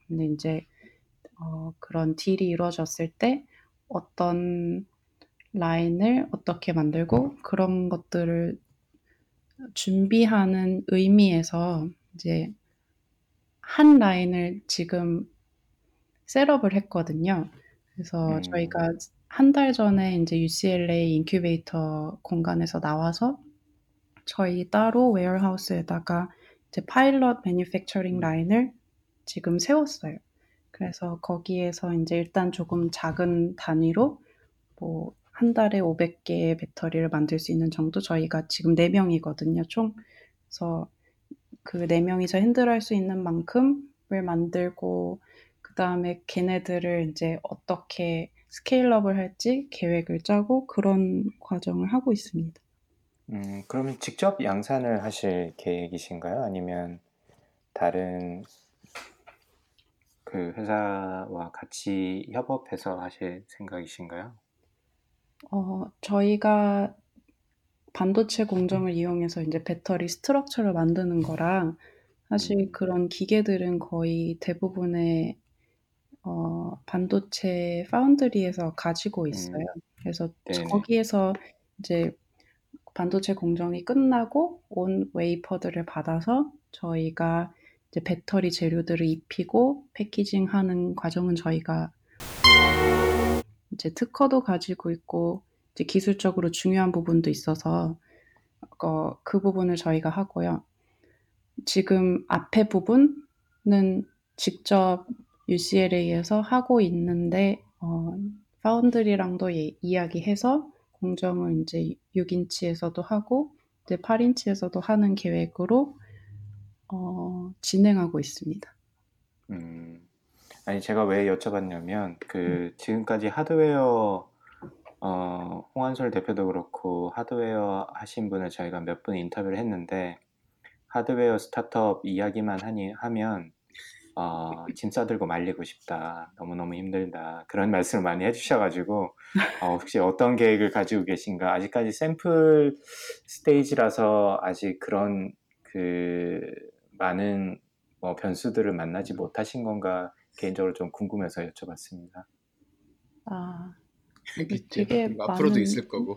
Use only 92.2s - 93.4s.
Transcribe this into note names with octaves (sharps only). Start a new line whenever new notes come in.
D#2 F#4 A4 A#4 C6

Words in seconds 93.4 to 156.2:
이제 특허도 가지고 있고 이제 기술적으로 중요한 부분도 있어서 어, 그 부분을 저희가 하고요. 지금 앞에 부분은 직접 UCLA에서 하고 있는데 어, 파운드리랑도 예- 이야기해서 공정을 이제 6인치에서도 하고 이제 8인치에서도 하는 계획으로 어, 진행하고 있습니다. 음, 아니, 제가 왜 여쭤봤냐면, 그, 지금까지 하드웨어, 어, 홍한솔 대표도 그렇고, 하드웨어 하신 분을 저희가 몇 분 인터뷰를 했는데, 하드웨어 스타트업 이야기만 하니, 하면, 어, 짐 싸들고 말리고 싶다. 너무너무 힘들다. 그런 말씀을 많이 해주셔가지고, 어, 혹시 어떤 계획을 가지고 계신가? 아직까지 샘플 스테이지라서 아직 그런, 그, 많은 뭐 변수들을 만나지 못하신 건가 개인적으로 좀 궁금해서 여쭤봤습니다. 아. 되게 그리고 앞으로도 많은 있을 거고.